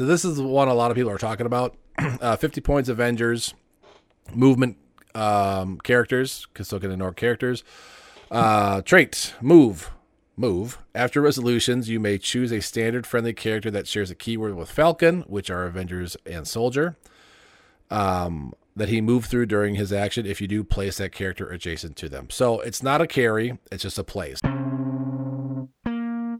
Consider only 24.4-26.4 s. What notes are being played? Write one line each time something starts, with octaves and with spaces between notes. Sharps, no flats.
C3 C4 C#4
A#3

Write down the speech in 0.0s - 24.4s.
Now, this is one a lot of people are talking about. uh, 50 points Avengers, movement um, characters, because so can ignore characters. Uh, trait, move. Move. After resolutions, you may choose a standard friendly character that shares a keyword with Falcon, which are Avengers and Soldier that he moved through during his action if you do place that character adjacent to them. So it's not a carry, it's just a place.